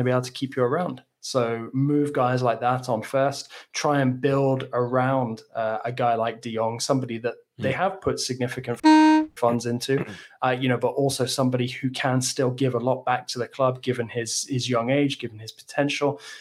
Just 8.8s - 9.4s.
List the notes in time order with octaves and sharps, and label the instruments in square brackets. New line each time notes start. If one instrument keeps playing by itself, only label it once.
[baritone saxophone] D#4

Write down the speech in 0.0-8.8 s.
to be able to keep you around. So move guys like that on first. Try and build around uh, a guy like De Jong, somebody that they have put significant